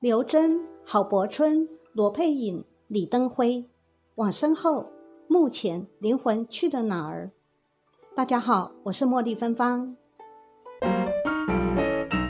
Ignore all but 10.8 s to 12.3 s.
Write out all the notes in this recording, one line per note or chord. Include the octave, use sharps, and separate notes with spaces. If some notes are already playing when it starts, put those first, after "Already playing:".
F#3 G3 A#3 C5
D5
D#4 C#6 F6
B1 F3 G3 A4 D7
E3 C#4 A4 D#5
B1 D#4 E6 A#6 E7 F7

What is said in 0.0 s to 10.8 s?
刘真、郝柏村、罗佩颖、李登辉往生后，目前灵魂去了哪儿？大家好，我是茉莉芬芳。